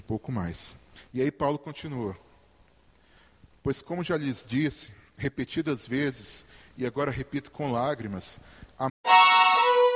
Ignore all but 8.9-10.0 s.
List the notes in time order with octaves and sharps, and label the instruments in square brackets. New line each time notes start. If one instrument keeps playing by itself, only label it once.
[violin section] F#5 A#5 C#6 E6
B4